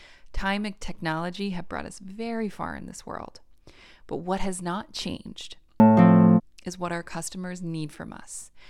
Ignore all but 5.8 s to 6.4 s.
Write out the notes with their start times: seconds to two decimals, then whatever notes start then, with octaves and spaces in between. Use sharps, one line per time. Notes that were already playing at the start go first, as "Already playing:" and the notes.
Already playing: A2 A5
5.97 F3 C4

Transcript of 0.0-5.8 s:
Time and technology have brought us very far in this world. But what has not changed